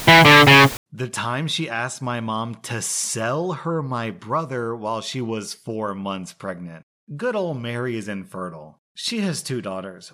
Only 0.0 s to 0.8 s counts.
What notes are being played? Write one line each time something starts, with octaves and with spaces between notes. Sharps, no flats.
E3
D3
C#3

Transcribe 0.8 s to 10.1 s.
The time she asked my mom to sell her my brother while she was four months pregnant. Good old Mary is infertile. She has two daughters.